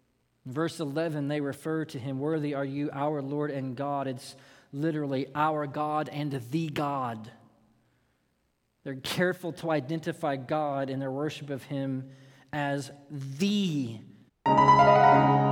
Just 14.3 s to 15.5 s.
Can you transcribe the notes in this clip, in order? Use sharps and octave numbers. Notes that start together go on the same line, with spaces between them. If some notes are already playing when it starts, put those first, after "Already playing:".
C#3 G#3 D#4 A#5
B5
B5
F5
D#5
F#5
A#5
C#3 G#3 D#4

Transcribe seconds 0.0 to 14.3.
In verse 11, they refer to him, Worthy are you, our Lord and God. It's literally our God and the God. They're careful to identify God in their worship of him as the